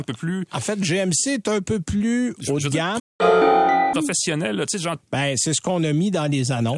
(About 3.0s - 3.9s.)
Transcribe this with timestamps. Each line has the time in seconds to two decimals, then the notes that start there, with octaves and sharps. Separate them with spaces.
3.20 F#2 F3 G#4 A4
3.42 C#4 E4 G5
3.69 B6